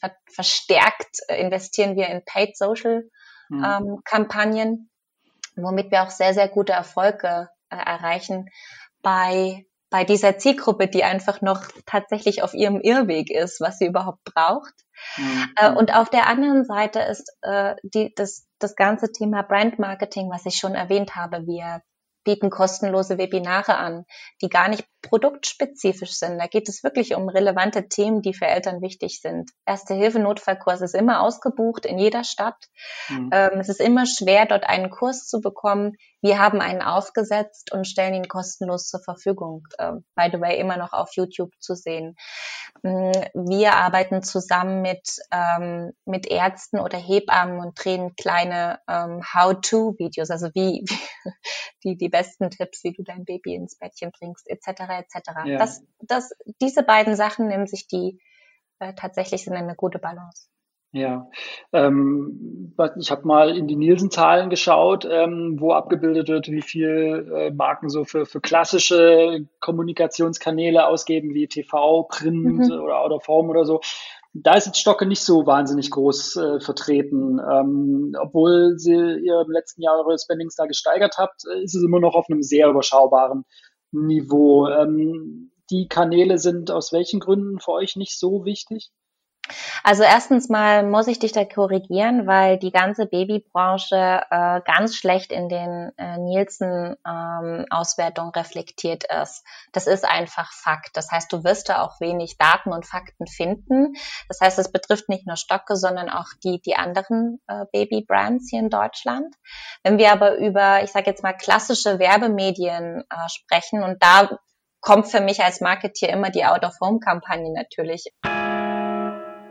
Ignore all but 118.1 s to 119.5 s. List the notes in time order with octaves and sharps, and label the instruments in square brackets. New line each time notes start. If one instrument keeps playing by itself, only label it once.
[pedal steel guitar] G#3 E4 F4 D5 G#5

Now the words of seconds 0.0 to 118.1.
ver verstärkt äh, investieren wir in Paid Social mhm. ähm, Kampagnen, womit wir auch sehr, sehr gute Erfolge äh, erreichen bei bei dieser Zielgruppe, die einfach noch tatsächlich auf ihrem Irrweg ist, was sie überhaupt braucht. Mhm. Äh, und auf der anderen Seite ist äh, die, das, das ganze Thema Brand Marketing, was ich schon erwähnt habe. Wir bieten kostenlose Webinare an, die gar nicht produktspezifisch sind. Da geht es wirklich um relevante Themen, die für Eltern wichtig sind. Erste Hilfe Notfallkurs ist immer ausgebucht in jeder Stadt. Mhm. Ähm, es ist immer schwer, dort einen Kurs zu bekommen. Wir haben einen aufgesetzt und stellen ihn kostenlos zur Verfügung. Ähm, by the way, immer noch auf YouTube zu sehen. Mm, wir arbeiten zusammen mit, ähm, mit Ärzten oder Hebammen und drehen kleine ähm, How-to-Videos, also wie, wie die, die besten Tipps, wie du dein Baby ins Bettchen bringst, etc etc. Ja. Das, das, diese beiden Sachen nehmen sich die äh, tatsächlich sind eine gute Balance. Ja, ähm, ich habe mal in die Nielsen-Zahlen geschaut, ähm, wo abgebildet wird, wie viel äh, Marken so für, für klassische Kommunikationskanäle ausgeben, wie TV, Print mhm. oder Out of Home oder so. Da ist jetzt Stocke nicht so wahnsinnig groß äh, vertreten. Ähm, obwohl sie ihr im letzten Jahr eure Spendings da gesteigert habt, äh, ist es immer noch auf einem sehr überschaubaren Niveau. Ähm, die Kanäle sind aus welchen Gründen für euch nicht so wichtig? Also erstens mal muss ich dich da korrigieren, weil die ganze Babybranche äh, ganz schlecht in den äh, Nielsen-Auswertungen ähm, reflektiert ist. Das ist einfach Fakt. Das heißt, du wirst da auch wenig Daten und Fakten finden. Das heißt, es betrifft nicht nur Stocke, sondern auch die, die anderen äh, Baby-Brands hier in Deutschland. Wenn wir aber über, ich sage jetzt mal, klassische Werbemedien äh, sprechen und da kommt für mich als Marketeer immer die Out-of-Home-Kampagne natürlich